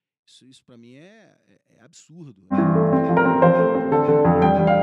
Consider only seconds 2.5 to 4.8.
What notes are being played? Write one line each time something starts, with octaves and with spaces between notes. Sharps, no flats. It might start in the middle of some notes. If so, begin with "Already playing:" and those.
Already playing: G2 C4
E3
A3
C4
F3
A#4
C4
F3 C5
A3
C4
D3 A4
D3
F2
G3 G5
G3
F5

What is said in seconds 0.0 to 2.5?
isso, isso para mim é, é, é absurdo,